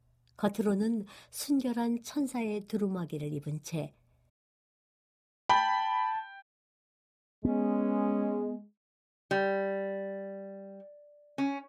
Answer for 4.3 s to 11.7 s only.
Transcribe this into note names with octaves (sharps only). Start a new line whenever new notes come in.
G5 A5 B5
G#3 B3 C#4
G3
C#4